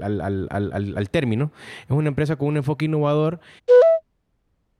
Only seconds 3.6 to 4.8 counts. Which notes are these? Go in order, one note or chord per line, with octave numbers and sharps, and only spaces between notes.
B4
E5